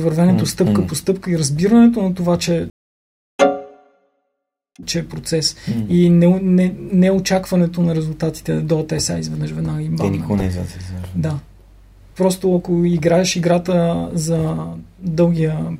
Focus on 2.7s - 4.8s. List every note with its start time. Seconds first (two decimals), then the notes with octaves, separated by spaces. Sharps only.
3.40 G#4 B4 C#5 D5 F5 F#5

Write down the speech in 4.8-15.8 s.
че е процес М. и не, не, не очакването на резултатите да дойдат те са изведнъж веднага и Те никога не излязат. Да. Просто ако играеш играта за дългия,